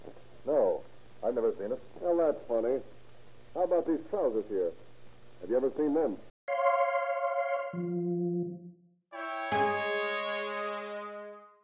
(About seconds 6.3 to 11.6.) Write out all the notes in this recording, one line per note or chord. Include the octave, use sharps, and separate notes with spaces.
C#5 F5 C6
F3
E4 C#5 G5
G#3 G#4 D#5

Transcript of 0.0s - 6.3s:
No, I've never seen it. Well, that's funny. How about these trousers here? Have you ever seen them?